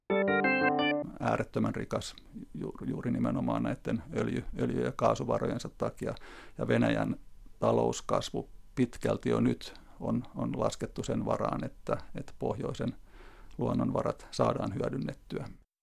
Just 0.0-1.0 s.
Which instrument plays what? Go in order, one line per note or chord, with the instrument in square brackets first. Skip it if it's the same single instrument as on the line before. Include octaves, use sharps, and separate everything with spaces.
[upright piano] G3 [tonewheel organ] A4
[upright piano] D3 [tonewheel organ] A#4
[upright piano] C4 [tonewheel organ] C5
[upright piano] D3
[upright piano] D4 [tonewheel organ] D5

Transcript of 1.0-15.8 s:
äärettömän rikas juuri nimenomaan näiden öljy, öljy- ja kaasuvarojensa takia, ja Venäjän talouskasvu pitkälti jo nyt on, on laskettu sen varaan, että, että pohjoisen luonnonvarat saadaan hyödynnettyä.